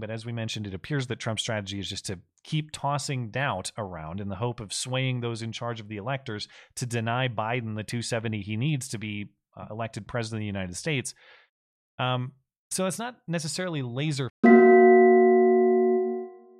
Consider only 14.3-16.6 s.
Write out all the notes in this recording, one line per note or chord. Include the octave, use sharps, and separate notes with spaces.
A#3 F#4 F5 B6